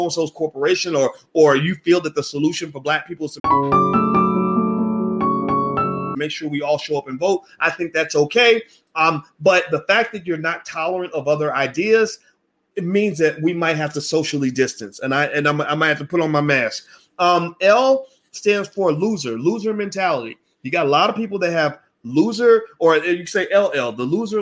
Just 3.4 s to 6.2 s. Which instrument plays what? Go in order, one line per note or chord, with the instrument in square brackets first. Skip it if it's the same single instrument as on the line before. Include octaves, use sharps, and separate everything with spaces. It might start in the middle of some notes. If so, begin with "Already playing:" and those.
[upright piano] C#6
C#3 B5
F#3 D6
A3 E6
F#3 D6
F#3
A3
A3
F#3
C#3 C#6
C#3
C#6
C#3
E6
F#3